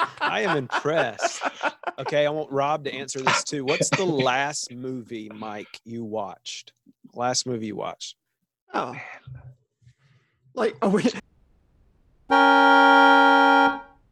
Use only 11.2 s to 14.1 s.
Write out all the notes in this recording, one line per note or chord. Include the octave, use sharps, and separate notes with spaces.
C#4 A#4 G5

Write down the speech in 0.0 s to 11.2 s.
I am impressed. Okay. I want Rob to answer this too. What's the last movie, Mike, you watched? Last movie you watched? Oh. Like, are we